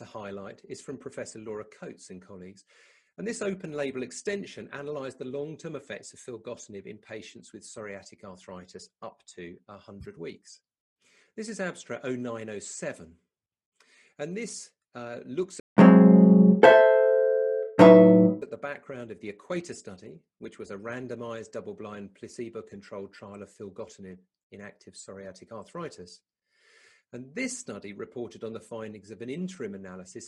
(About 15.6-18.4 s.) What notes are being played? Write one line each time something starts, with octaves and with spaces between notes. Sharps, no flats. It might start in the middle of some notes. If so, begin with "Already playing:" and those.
C2 F#3 G#3 C4
A4 C5 E5
A2 F#3 D#4 B4 E5